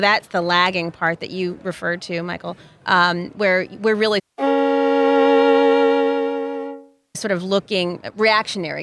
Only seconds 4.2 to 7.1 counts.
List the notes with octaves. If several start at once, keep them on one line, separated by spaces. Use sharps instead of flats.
C#4 A#4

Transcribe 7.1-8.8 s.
sort of looking reactionary,